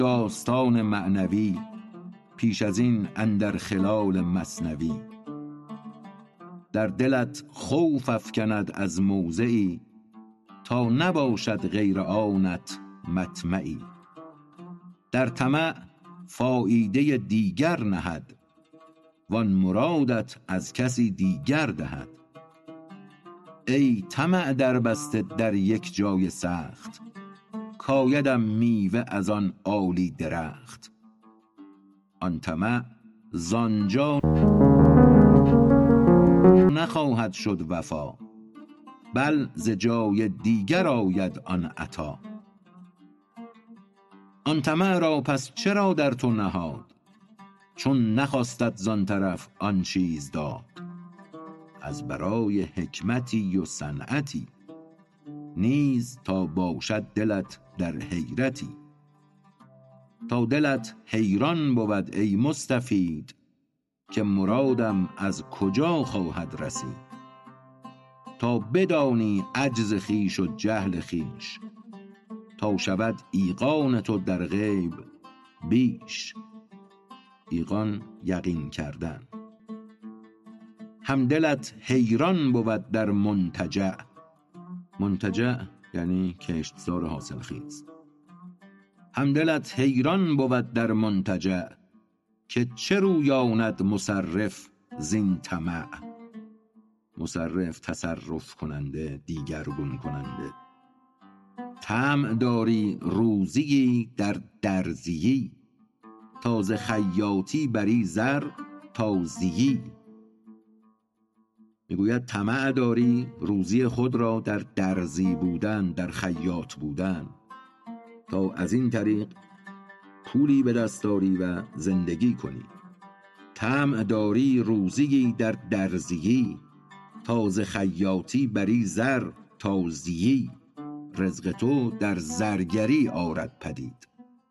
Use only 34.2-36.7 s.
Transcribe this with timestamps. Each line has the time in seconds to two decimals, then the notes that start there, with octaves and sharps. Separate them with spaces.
34.23 D#2
34.43 G#3
34.61 C#3
34.79 D#2
34.97 B3
35.15 G#3
35.34 C#3
35.52 A#3
35.70 C#4
35.89 A#3
36.07 F3
36.26 C#4
36.44 F#3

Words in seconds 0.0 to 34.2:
داستان معنوی پیش از این اندر خلال مصنوی. در دلت خوف افکند از موضعی تا نباشد غیر آنت مطمعی. در طمع فایده دیگر نهد وان مرادت از کسی دیگر دهد. ای طمع در بسته در یک جای سخت کایدم میوه از آن عالی درخت. آن طمع زانجا